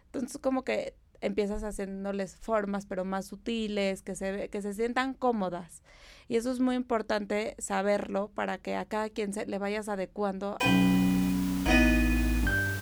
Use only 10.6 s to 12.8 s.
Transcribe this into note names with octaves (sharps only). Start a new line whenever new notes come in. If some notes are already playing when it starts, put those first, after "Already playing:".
B1 C#4 B4 G5 B5
A1 E3 B3 D#4 D#5
G2 G6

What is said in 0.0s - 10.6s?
Entonces como que empiezas haciéndoles formas pero más sutiles, que se, ve- que se sientan cómodas. Y eso es muy importante saberlo para que a cada quien se le vayas adecuando